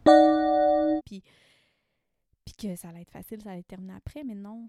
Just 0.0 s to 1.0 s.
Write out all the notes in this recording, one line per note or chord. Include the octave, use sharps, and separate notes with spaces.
D#4 D5 F#5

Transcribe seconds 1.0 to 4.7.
puis puis que ça allait être facile, ça allait terminer après, mais non,